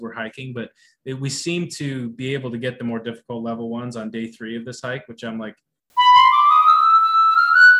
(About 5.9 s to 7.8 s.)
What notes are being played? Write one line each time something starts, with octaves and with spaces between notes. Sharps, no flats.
B5
C6
D6
D#6
D#6
E6
E6
E6
F6
F#6